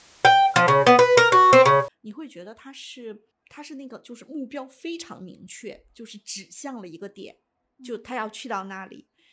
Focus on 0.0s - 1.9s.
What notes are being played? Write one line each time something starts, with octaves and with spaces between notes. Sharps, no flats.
G5
F3
C#3
B3
B4
A#4
F#4
C4
C#3